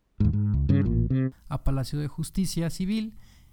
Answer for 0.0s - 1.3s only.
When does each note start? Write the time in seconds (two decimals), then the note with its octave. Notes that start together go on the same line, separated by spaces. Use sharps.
0.20 D#2 G#2
0.33 G#2
0.54 C#2
0.69 G2 C#3
0.85 A1 A#2
1.10 C3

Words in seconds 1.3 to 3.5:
a Palacio de Justicia Civil.